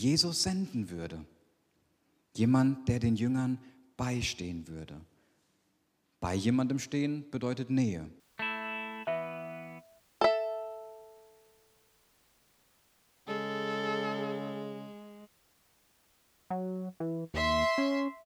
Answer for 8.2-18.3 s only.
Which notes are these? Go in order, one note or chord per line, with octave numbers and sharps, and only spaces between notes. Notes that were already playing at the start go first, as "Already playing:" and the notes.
A3 E4
E3 B3 E5
A4 E5
C#3 G#3 A4
F#3
E3
D#2 E5 C6
C#4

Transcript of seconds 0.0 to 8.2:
Jesus senden würde. Jemand, der den Jüngern beistehen würde. Bei jemandem stehen bedeutet Nähe,